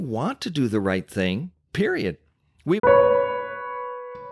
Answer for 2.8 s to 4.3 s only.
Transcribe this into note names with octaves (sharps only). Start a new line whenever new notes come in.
B4 C#5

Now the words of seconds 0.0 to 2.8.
want to do the right thing, period. We